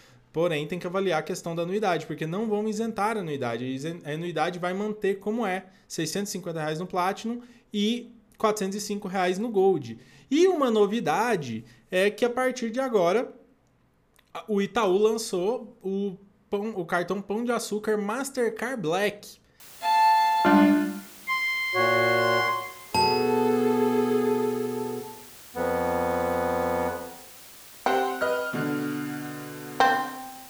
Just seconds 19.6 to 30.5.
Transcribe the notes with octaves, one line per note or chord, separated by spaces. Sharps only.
F5 A5
G3 G#3 D4 F4
C6
A#2 F#4 C#5
B2 G#4 A4 A5
F2 B3
C4 G4 C5 F#5
B4 D#5 F6
B2 D3
C4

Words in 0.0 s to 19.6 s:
Porém, tem que avaliar a questão da anuidade, porque não vão isentar a anuidade. A anuidade vai manter como é, 650 reais no Platinum e 405 reais no Gold. E uma novidade é que a partir de agora, o Itaú lançou o, pão, o cartão Pão de Açúcar Mastercard Black